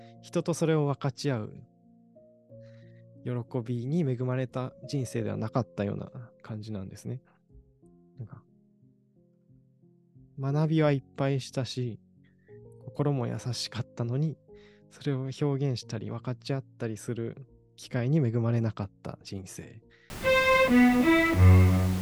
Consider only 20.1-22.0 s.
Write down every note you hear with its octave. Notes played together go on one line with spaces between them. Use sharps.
C5
B3
E4
F#2